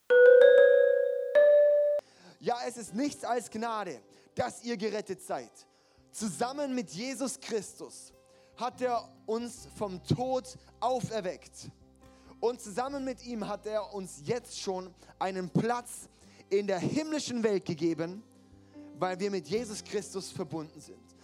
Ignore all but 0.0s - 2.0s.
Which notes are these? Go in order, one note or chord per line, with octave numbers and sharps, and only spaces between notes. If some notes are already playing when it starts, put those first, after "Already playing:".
B4
C5
C#5
C#5
D5